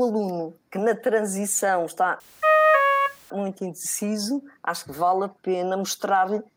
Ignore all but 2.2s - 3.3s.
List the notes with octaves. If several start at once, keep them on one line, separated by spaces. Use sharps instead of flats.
D#5
C#5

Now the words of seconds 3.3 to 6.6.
muito indeciso, acho que vale a pena mostrar-lhe